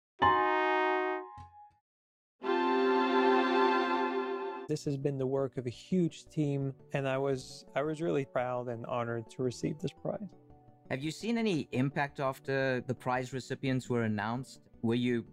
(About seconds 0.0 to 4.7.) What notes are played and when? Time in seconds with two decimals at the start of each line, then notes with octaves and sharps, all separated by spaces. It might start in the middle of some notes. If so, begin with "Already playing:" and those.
0.22 D#4 F#4 G#5 A#5 C6 A6 F#7
2.44 C4 C#4 F4 G4 A5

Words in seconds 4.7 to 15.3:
this has been the work of a huge team and I was I was really proud and honored to receive this prize. Have you seen any impact after the prize recipients were announced? Were you